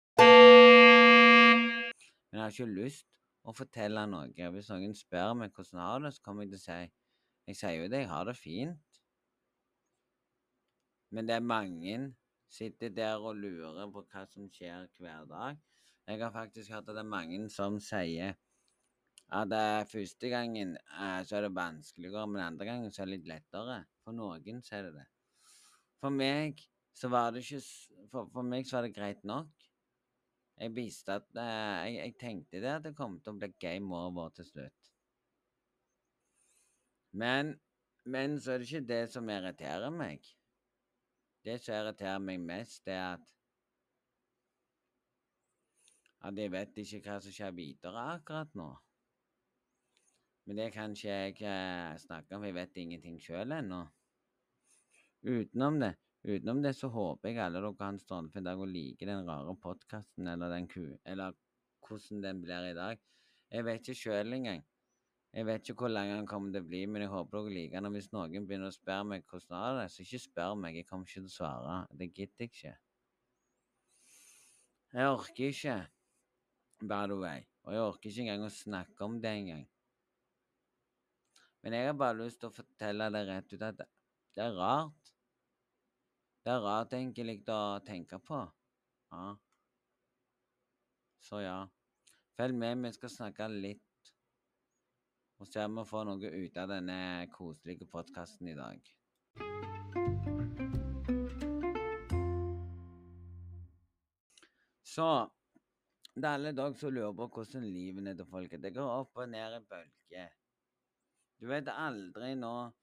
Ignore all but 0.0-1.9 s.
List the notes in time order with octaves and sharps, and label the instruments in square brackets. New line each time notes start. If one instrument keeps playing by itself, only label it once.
[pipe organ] A#3 [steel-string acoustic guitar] B4 A5